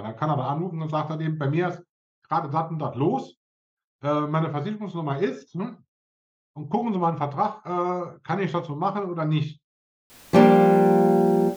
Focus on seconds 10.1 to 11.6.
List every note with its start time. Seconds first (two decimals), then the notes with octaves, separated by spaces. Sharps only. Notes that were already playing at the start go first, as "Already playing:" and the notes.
10.33 F3 G3 A#3 D4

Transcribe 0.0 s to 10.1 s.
Dann kann er da anrufen und sagt er eben, bei mir ist gerade das und das los. Äh, meine Versicherungsnummer ist, hm, und gucken Sie mal einen Vertrag, äh, kann ich dazu machen oder nicht?